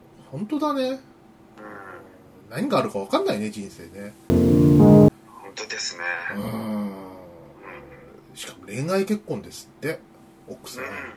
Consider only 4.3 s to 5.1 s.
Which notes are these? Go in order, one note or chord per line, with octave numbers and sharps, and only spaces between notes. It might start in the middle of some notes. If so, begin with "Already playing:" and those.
Already playing: F2 C3 F3 A#3 D4
D3
G#2 D#3 G#3